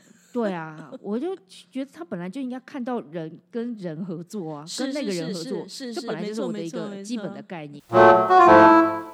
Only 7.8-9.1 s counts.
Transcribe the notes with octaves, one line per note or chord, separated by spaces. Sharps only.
A#2 F#3 A3
F#4
F4
G#2 F3 A3 E4